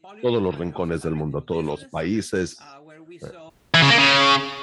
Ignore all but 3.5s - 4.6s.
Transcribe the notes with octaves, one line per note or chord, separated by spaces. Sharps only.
E3
C#3
A#3
C#3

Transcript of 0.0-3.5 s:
todos los rincones del mundo, todos los países,